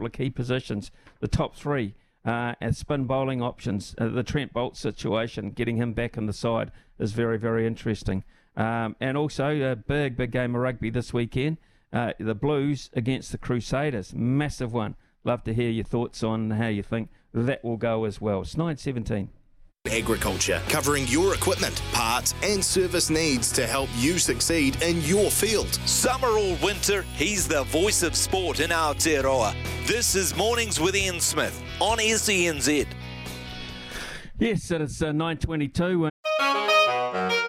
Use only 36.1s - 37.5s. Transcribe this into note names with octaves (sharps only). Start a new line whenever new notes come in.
D#5
C#4
G#3
D#5
B2
F#2
A#4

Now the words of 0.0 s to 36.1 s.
of key positions. The top three uh, and spin bowling options. Uh, the Trent Boult situation, getting him back in the side, is very, very interesting. Um, and also a big, big game of rugby this weekend. Uh, the Blues against the Crusaders, massive one. love to hear your thoughts on how you think that will go as well. It's 917. Agriculture, covering your equipment, parts, and service needs to help you succeed in your field. Summer or winter, he's the voice of sport in Aotearoa. This is Mornings with Ian Smith on SENZ. Yes, it is uh, 9.22